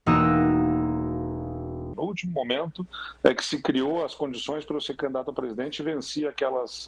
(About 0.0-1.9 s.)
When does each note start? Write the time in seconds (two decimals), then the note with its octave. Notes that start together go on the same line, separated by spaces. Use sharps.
0.06 E1 A#3 D#4 F#4 D#5 E6